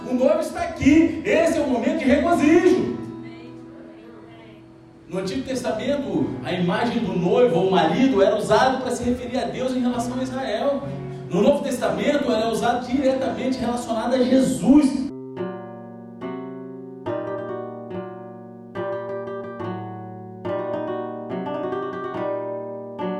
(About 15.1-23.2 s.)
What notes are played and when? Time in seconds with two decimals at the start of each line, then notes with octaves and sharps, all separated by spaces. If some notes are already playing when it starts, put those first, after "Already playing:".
Already playing: C3
15.37 A#2 F#3
16.21 C3 F#3 F#4
17.06 A#2 G3 D#4
17.27 G4
17.38 G4
17.49 F#4
17.90 A#2 F#3
18.75 A#2 G3 G4
18.92 G4
19.09 G4
19.27 G4
19.44 G4
19.60 A2 F#3 F#4
20.45 A#2 G3 D#4
20.59 F#4
20.73 D#4
20.87 F#4
21.30 C3 F#3
21.46 D4
21.54 D#4
21.63 F#4
21.72 G4
21.82 F#4
21.93 G4
22.04 F#4
22.14 A#2 G3 D#4
22.99 F#3 D4